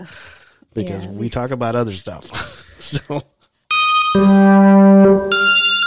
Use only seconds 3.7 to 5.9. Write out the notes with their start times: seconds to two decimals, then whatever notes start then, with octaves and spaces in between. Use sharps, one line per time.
3.71 D#6
4.15 G3
5.32 F6